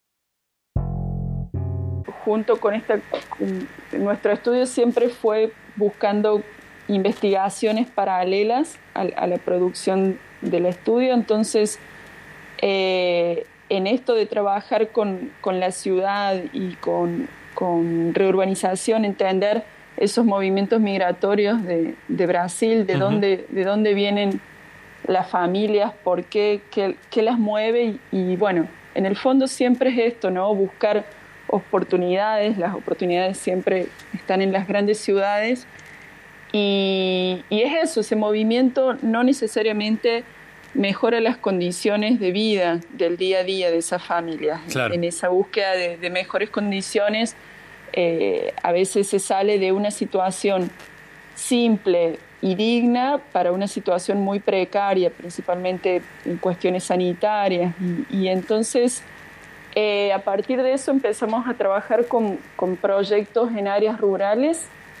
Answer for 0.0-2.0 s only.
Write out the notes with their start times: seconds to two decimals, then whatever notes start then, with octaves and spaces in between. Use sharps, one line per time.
0.76 F1
1.54 F#2 C3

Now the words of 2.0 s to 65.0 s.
junto con esta, nuestro estudio siempre fue buscando investigaciones paralelas a, la producción del estudio, entonces eh, en esto de trabajar con, la ciudad y con, reurbanización, entender esos movimientos migratorios de, Brasil, de, dónde, de dónde vienen las familias, por qué, qué, las mueve y bueno, en el fondo siempre es esto, ¿no? Buscar oportunidades, las oportunidades siempre están en las grandes ciudades y, es eso, ese movimiento no necesariamente mejora las condiciones de vida del día a día de esa familia. En esa búsqueda de, mejores condiciones, eh, a veces se sale de una situación simple y digna para una situación muy precaria, principalmente en cuestiones sanitarias. Y, entonces, eh, a partir de eso empezamos a trabajar con, con, proyectos en áreas rurales